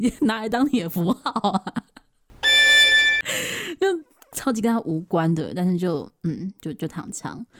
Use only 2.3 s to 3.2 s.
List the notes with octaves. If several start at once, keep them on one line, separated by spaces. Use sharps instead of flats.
A6 D7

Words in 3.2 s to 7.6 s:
就超级跟他无关的，但是就嗯，就就躺枪。